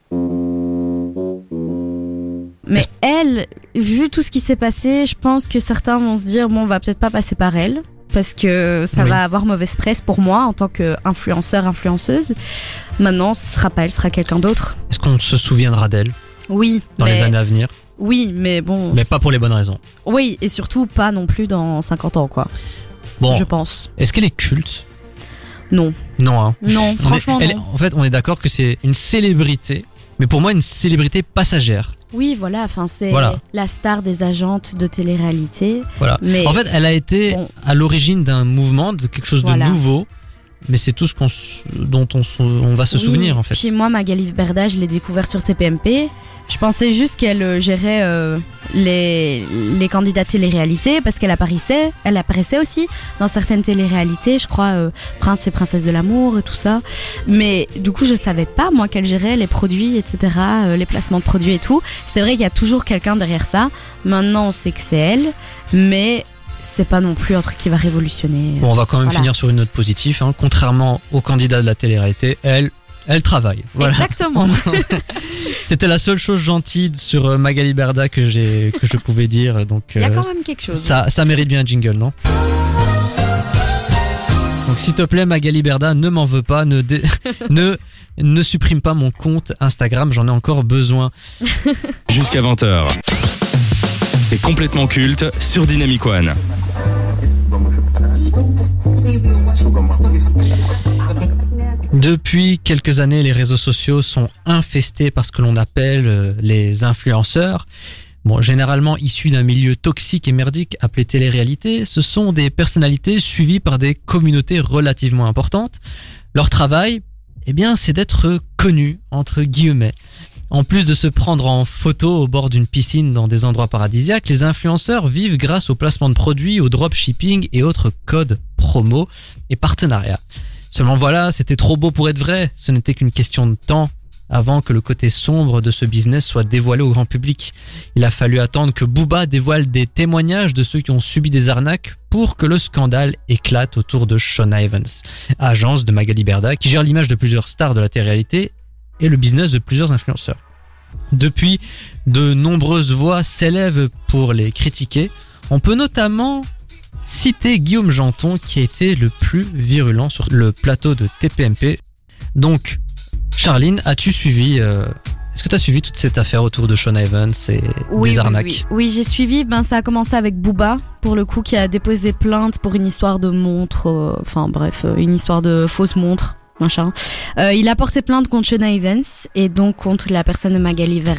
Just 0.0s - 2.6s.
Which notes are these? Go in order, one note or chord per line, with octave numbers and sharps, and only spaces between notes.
F2
F2
F#2
E2
F2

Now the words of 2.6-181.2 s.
Mais elle, vu tout ce qui s'est passé, je pense que certains vont se dire, bon, on va peut-être pas passer par elle. Parce que ça Oui. va avoir mauvaise presse pour moi en tant qu'influenceur, influenceuse. Maintenant, ce sera pas elle, ce sera quelqu'un d'autre. Est-ce qu'on se souviendra d'elle Oui, dans mais, les années à venir? Oui, mais bon. Mais pas pour les bonnes raisons. Oui, et surtout pas non plus dans 50 ans, quoi. Bon, Je pense. est-ce qu'elle est culte? Non. Non, hein. Non, est- franchement, elle est- non. en fait, on est d'accord que c'est une célébrité, mais pour moi, une célébrité passagère. Oui, voilà, enfin, c'est Voilà. la star des agentes de télé-réalité. Voilà. Mais En fait, elle a été Bon. à l'origine d'un mouvement, de quelque chose Voilà. de nouveau, mais c'est tout ce qu'on, dont on, va se Oui, souvenir en fait. Puis moi, Magali Berda, je l'ai découverte sur TPMP. Je pensais juste qu'elle euh, gérait euh, les, les candidats télé-réalité parce qu'elle apparaissait, elle apparaissait aussi dans certaines télé-réalités, je crois euh, Prince et Princesse de l'amour et tout ça. Mais du coup, je savais pas moi qu'elle gérait les produits, etc., euh, les placements de produits et tout. C'est vrai qu'il y a toujours quelqu'un derrière ça. Maintenant, on sait que c'est elle, mais c'est pas non plus un truc qui va révolutionner. Bon, on va quand même Voilà. finir sur une note positive. Hein. Contrairement aux candidats de la télé-réalité, elle, elle travaille. Voilà. Exactement. C'était la seule chose gentille sur euh, Magali Berda que j'ai que je pouvais dire. Donc Il y a euh, quand même quelque chose. ça, ça mérite bien un jingle, non? Donc s'il te plaît, Magali Berda, ne m'en veux pas, ne dé- ne ne supprime pas mon compte Instagram, j'en ai encore besoin. Jusqu'à 20h. C'est complètement culte sur Dynamic One. Depuis quelques années, les réseaux sociaux sont infestés par ce que l'on appelle euh, les influenceurs. Bon, généralement issus d'un milieu toxique et merdique appelé télé-réalité, ce sont des personnalités suivies par des communautés relativement importantes. Leur travail, eh bien, c'est d'être connus, entre guillemets. En plus de se prendre en photo au bord d'une piscine dans des endroits paradisiaques, les influenceurs vivent grâce au placement de produits, au dropshipping et autres codes promo et partenariats. Seulement voilà, c'était trop beau pour être vrai. Ce n'était qu'une question de temps avant que le côté sombre de ce business soit dévoilé au grand public. Il a fallu attendre que Booba dévoile des témoignages de ceux qui ont subi des arnaques pour que le scandale éclate autour de Sean Evans, agence de Magali Berda qui gère l'image de plusieurs stars de la télé-réalité et le business de plusieurs influenceurs. Depuis, de nombreuses voix s'élèvent pour les critiquer. On peut notamment citer Guillaume Janton qui a été le plus virulent sur le plateau de TPMP. Donc, Charline, as-tu suivi euh, Est-ce que tu as suivi toute cette affaire autour de Sean Evans et Oui, des arnaques Oui, oui, j'ai suivi. Ben, ça a commencé avec Booba, pour le coup, qui a déposé plainte pour une histoire de montre. euh, Enfin, bref, euh, une histoire de fausse montre. Machin. Euh, il a porté plainte contre Shona Evans et donc contre la personne de Magali